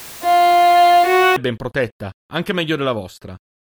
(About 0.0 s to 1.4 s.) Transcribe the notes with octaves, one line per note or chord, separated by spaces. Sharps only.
F4
F#4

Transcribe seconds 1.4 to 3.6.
è ben protetta, anche meglio della vostra,